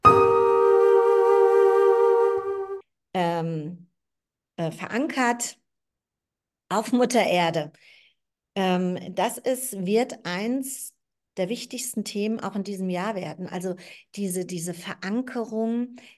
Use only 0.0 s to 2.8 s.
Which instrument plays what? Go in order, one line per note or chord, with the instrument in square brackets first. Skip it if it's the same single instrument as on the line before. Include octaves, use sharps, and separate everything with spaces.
[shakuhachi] G4 [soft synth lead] A#4 [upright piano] D#6